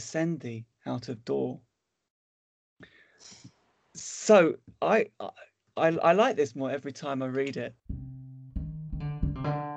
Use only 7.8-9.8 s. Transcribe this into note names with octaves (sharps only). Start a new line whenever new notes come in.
C3
D#3
D#3
D3
D3
C3
D3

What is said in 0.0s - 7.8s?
send thee out of door. So I I, I like this more every time I read it.